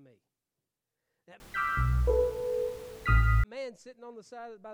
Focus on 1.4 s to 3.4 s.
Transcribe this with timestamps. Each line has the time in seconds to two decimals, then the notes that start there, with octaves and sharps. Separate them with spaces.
1.54 D6 E6 F6 G6 B6
1.77 B1
2.07 A4 B4
3.06 A1 D#6 F6 B6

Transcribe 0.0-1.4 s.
me. That